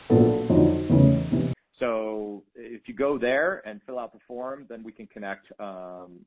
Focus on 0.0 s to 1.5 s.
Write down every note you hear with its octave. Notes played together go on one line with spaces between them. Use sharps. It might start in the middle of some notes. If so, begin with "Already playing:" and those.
A#1 A#2 F#3 B3 A4
F2 D3 F#3 D#4
E2 C#3 E3 A3
C3 E3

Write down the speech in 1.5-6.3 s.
So if you go there and fill out the form, then we can connect um,